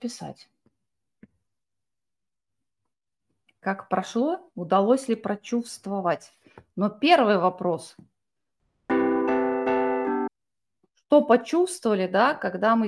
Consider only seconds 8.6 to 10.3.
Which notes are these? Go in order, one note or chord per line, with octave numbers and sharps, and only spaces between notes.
C4 E4 G4 B4
C4 G4 B4 E5 A5
C4 G4 B4 E5 A5
B3 D4 G4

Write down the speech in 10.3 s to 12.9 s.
Что почувствовали, да, когда мы